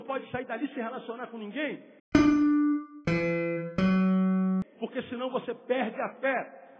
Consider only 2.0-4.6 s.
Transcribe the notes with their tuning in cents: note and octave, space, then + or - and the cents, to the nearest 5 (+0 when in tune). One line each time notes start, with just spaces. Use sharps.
D4 +10
E3 +45
F#3 +30